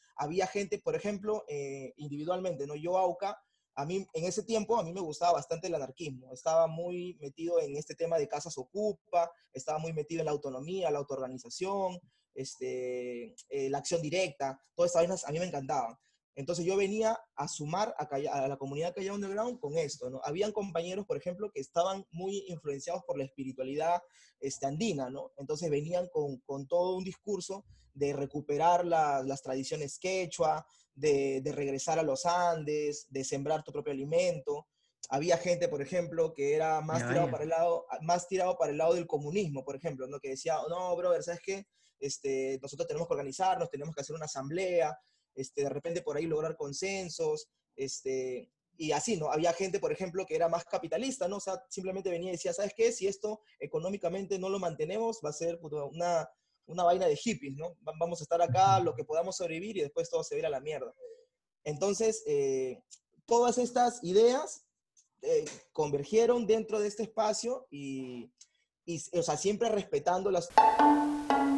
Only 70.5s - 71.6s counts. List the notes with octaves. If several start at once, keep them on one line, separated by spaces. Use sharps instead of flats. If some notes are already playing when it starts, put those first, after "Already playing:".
A5
D4
C#4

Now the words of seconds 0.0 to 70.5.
había gente, por ejemplo, eh, individualmente, ¿no? Yo, Auca, a mí, en ese tiempo, a mí me gustaba bastante el anarquismo. Estaba muy metido en este tema de casas ocupa, estaba muy metido en la autonomía, la autoorganización, este, eh, la acción directa, todas estas vainas a mí me encantaban. Entonces yo venía a sumar a, Calla- a la comunidad Callao Underground con esto, ¿no? Habían compañeros, por ejemplo, que estaban muy influenciados por la espiritualidad este, andina, ¿no? Entonces venían con, con todo un discurso de recuperar la- las tradiciones quechua, de, de regresar a los Andes, de sembrar tu propio alimento. Había gente, por ejemplo, que era más tirado para el lado, más tirado para el lado del comunismo, por ejemplo, ¿no? Que decía, no, brother, ¿sabes qué? Este, nosotros tenemos que organizarnos, tenemos que hacer una asamblea, este, de repente por ahí lograr consensos, este, y así, ¿no? Había gente, por ejemplo, que era más capitalista, ¿no? O sea, simplemente venía y decía, ¿sabes qué? Si esto económicamente no lo mantenemos, va a ser una, una vaina de hippies, ¿no? Va- Vamos a estar acá, lo que podamos sobrevivir y después todo se va a ir a la mierda. Entonces, eh, todas estas ideas eh, convergieron dentro de este espacio y, y, o sea, siempre respetándolas